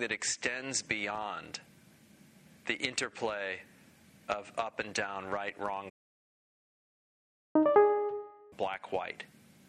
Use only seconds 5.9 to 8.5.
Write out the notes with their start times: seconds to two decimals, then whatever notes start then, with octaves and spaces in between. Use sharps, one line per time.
7.55 D#4
7.66 D5
7.76 G#4